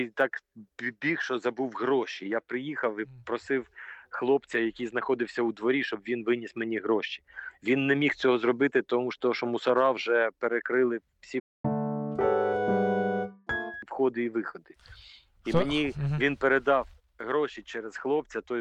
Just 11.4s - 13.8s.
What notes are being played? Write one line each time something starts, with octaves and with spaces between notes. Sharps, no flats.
D3 A3 D4
G#2 G4 A4 B4 C#5 F#5
G3
A3 A#3 F4 G#6